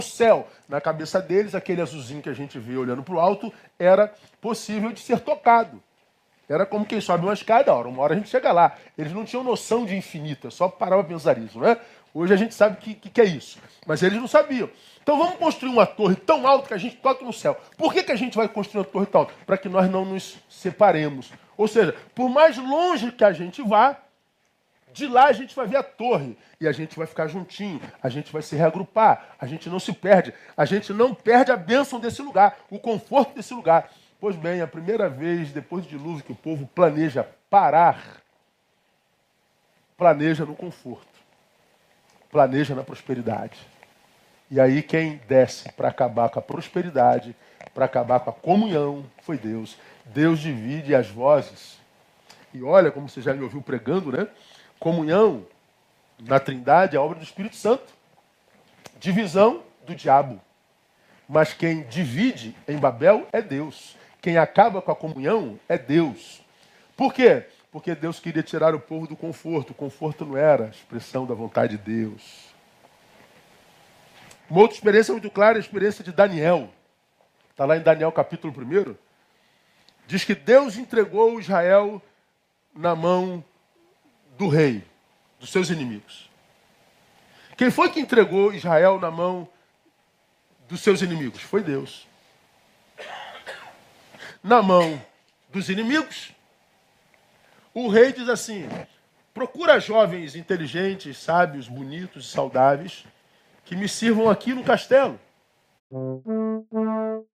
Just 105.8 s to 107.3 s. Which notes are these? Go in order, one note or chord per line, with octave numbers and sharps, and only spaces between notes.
C3
A3
A3